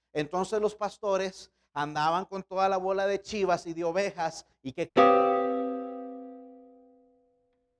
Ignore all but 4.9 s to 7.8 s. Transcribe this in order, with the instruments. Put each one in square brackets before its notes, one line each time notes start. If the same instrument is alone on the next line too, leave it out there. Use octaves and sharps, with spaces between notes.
[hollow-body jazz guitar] C4 G4 C#5 [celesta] B4 F5 D#6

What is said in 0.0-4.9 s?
Entonces los pastores andaban con toda la bola de chivas y de ovejas y ¿qué